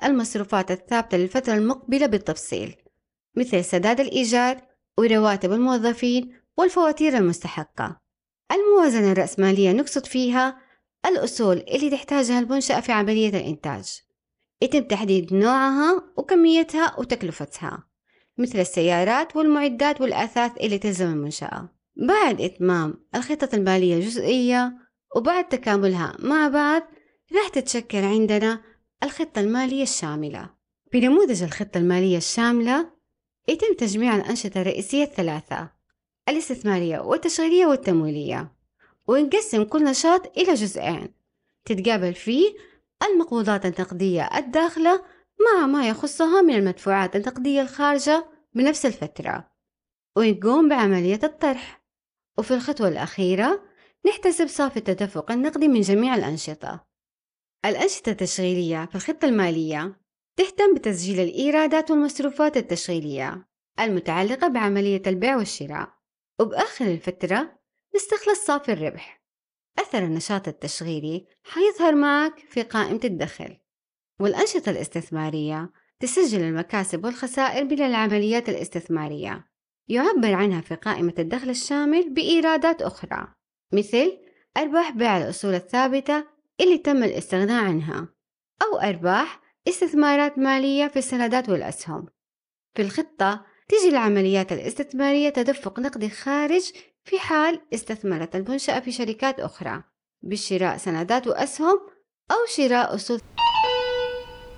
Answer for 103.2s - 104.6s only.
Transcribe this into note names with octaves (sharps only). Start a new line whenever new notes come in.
A#5
B5
A5
B4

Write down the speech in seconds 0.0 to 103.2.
المصروفات الثابتة للفترة المقبلة بالتفصيل. مثل سداد الإيجار ورواتب الموظفين والفواتير المستحقة. الموازنة الرأسمالية نقصد فيها الأصول اللي تحتاجها المنشأة في عملية الإنتاج. يتم تحديد نوعها وكميتها وتكلفتها مثل السيارات والمعدات والأثاث اللي تلزم المنشأة. بعد إتمام الخطط المالية الجزئية وبعد تكاملها مع بعض راح تتشكل عندنا الخطة المالية الشاملة. بنموذج الخطة المالية الشاملة يتم تجميع الأنشطة الرئيسية الثلاثة الاستثمارية والتشغيلية والتمويلية. ونقسم كل نشاط إلى جزئين تتقابل فيه المقبوضات النقدية الداخلة مع ما يخصها من المدفوعات النقدية الخارجة بنفس الفترة. ونقوم بعملية الطرح. وفي الخطوة الأخيرة نحتسب صافي التدفق النقدي من جميع الأنشطة. الأنشطة التشغيلية في الخطة المالية تهتم بتسجيل الإيرادات والمصروفات التشغيلية المتعلقة بعملية البيع والشراء. وبآخر الفترة نستخلص صافي الربح. أثر النشاط التشغيلي حيظهر معك في قائمة الدخل. والأنشطة الاستثمارية تسجل المكاسب والخسائر من العمليات الاستثمارية. يعبر عنها في قائمة الدخل الشامل بإيرادات أخرى مثل أرباح بيع الأصول الثابتة اللي تم الاستغناء عنها أو أرباح استثمارات مالية في السندات والأسهم. في الخطة تجي العمليات الاستثمارية تدفق نقدي خارج في حال استثمرت المنشأة في شركات أخرى بشراء سندات وأسهم أو شراء أصول